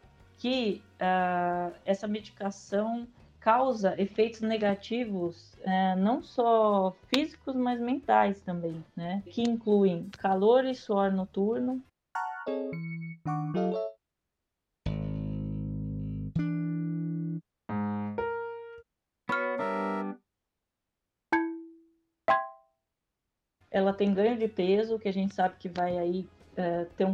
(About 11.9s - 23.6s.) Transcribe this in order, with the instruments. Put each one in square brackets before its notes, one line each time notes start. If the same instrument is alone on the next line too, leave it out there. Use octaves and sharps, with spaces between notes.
[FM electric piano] F#5 A5 A#5 C#6 F6 F#6
C4 G#4 A4 C#5 D#5
E3 C#7
D#3 D4 F#5 C#6 D6
F#3 F4 G4 A4 D#5 F5
A4 C#5 E5
[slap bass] G#1
E3 D4
[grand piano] G#2
A#4
[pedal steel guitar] B3 F#4 [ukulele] C#5 [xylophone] B5 F6
[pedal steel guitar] G3 B3 D4 [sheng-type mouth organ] A#4 E5
[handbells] E4 A5 G6 G#6 C#7
E5 G5 C6 G#6